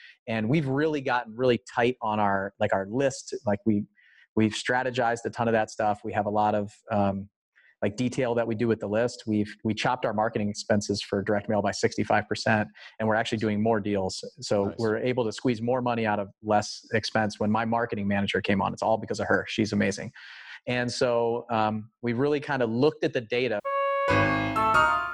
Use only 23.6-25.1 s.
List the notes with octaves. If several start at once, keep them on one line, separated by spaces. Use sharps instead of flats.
C#5
G#1 B4
A3 E6
D#4 C#6 D#6 F6
F4